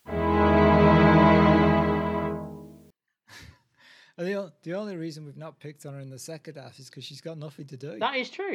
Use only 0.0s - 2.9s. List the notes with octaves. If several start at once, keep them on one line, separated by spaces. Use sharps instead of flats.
E2 D#3 G#3 E4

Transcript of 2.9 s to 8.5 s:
The, the only reason we've not picked on her in the second half is because she's got nothing to do. That is true.